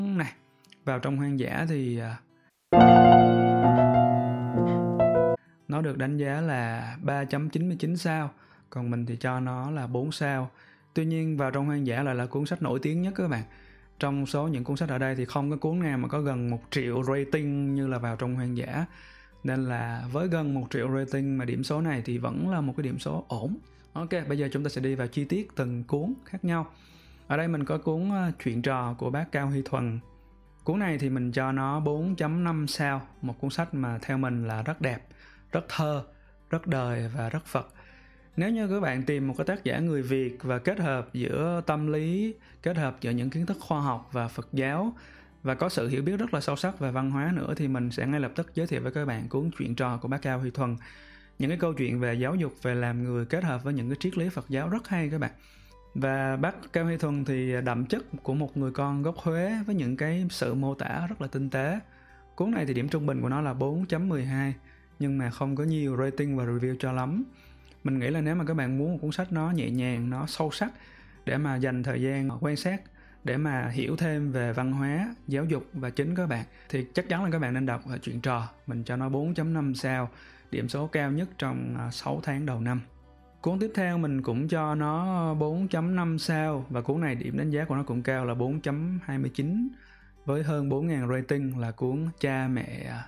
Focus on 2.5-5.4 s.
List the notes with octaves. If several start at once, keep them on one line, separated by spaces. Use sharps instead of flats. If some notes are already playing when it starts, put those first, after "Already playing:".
A#2 F3 F5 F#5
F5
F#5
F5
F#5
F5
B2 F5
E5
F5
A#2 F3
E5
B4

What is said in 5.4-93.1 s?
nó được đánh giá là 3.99 sao, còn mình thì cho nó là 4 sao. Tuy nhiên vào trong hoang dã lại là cuốn sách nổi tiếng nhất các bạn trong số những cuốn sách ở đây thì không có cuốn nào mà có gần một triệu rating như là vào trong hoang dã. Nên là với gần một triệu rating mà điểm số này thì vẫn là một cái điểm số ổn. Ok, bây giờ chúng ta sẽ đi vào chi tiết từng cuốn khác nhau. Ở đây mình có cuốn ờ, chuyện trò của bác Cao Huy Thuần. Cuốn này thì mình cho nó 4.5 sao, một cuốn sách mà theo mình là rất đẹp, rất thơ, rất đời và rất Phật nếu như các bạn tìm một cái tác giả người việt và kết hợp giữa tâm lý, kết hợp giữa những kiến thức khoa học và phật giáo và có sự hiểu biết rất là sâu sắc về văn hóa nữa, thì mình sẽ ngay lập tức giới thiệu với các bạn cuốn chuyện trò của bác cao huy thuần. Những cái câu chuyện về giáo dục, về làm người kết hợp với những cái triết lý phật giáo rất hay các bạn. Và bác Cao Huy Thuần thì đậm chất của một người con gốc Huế với những cái sự mô tả rất là tinh tế. Cuốn này thì điểm trung bình của nó là 4.12 nhưng mà không có nhiều rating và review cho lắm mình nghĩ là nếu mà các bạn muốn một cuốn sách nó nhẹ nhàng nó sâu sắc để mà dành thời gian quan sát để mà hiểu thêm về văn hóa, giáo dục và chính các bạn thì chắc chắn là các bạn nên đọc chuyện trò. Mình cho nó 4.5 sao, điểm số cao nhất trong à, 6 tháng đầu năm. Cuốn tiếp theo mình cũng cho nó 4.5 sao và cuốn này điểm đánh giá của nó cũng cao là 4.29 với hơn 4.000 rating là cuốn Cha mẹ